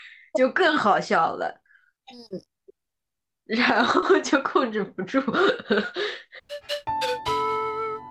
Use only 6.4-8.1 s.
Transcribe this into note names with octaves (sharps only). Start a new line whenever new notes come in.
D5
D5
A5
C5
B4
A4 B5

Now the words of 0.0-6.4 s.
就更好笑了，嗯，然后就控制不住，